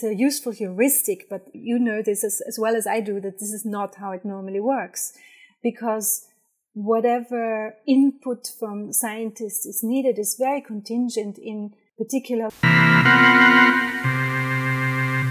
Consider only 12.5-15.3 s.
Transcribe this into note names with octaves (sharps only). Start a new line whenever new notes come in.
C3 E3 A#3 B5 F6
B3 C4 F4 A#4 F#5
C3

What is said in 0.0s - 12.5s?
a useful heuristic, but you know this as, as well as I do that this is not how it normally works because whatever input from scientists is needed is very contingent in particular